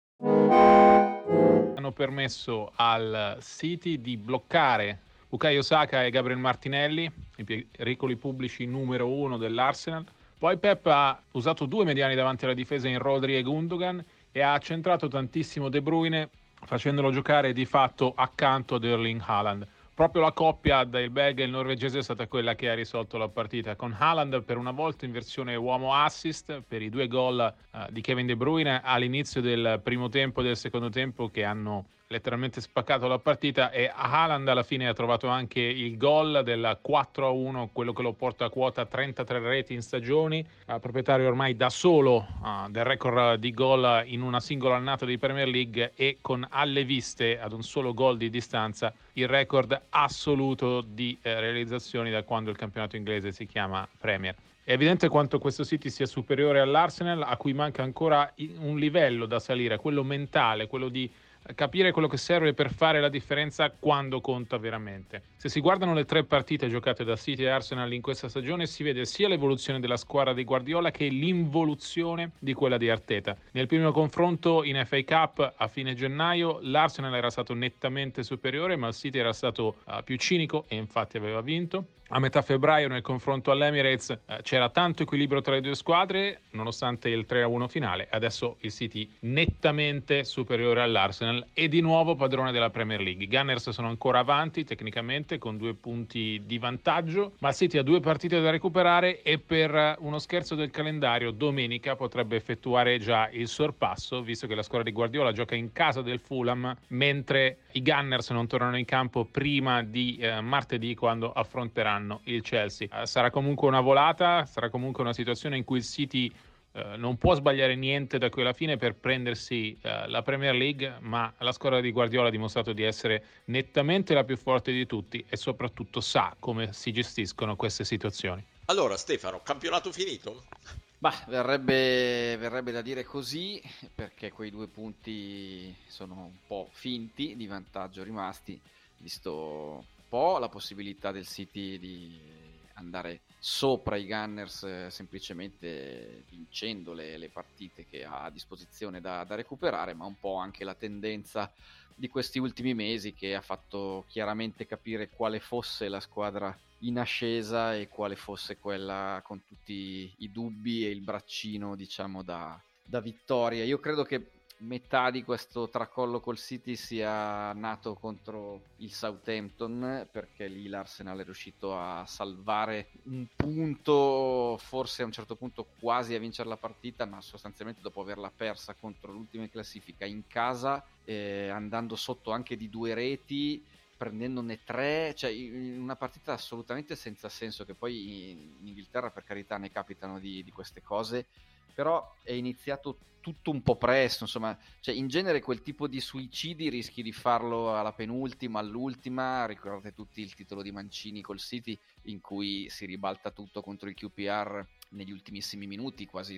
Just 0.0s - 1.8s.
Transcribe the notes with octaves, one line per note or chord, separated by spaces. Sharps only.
D#3 G#3 B3
G#3 B3 F4 D#5 F#5 G5
D#2 G#2 E3 F3 G#4